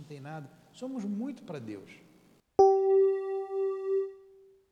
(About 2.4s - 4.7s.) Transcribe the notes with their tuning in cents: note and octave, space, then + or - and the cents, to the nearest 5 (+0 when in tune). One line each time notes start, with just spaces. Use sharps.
G4 -20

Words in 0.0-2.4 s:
tem nada, somos muito para Deus.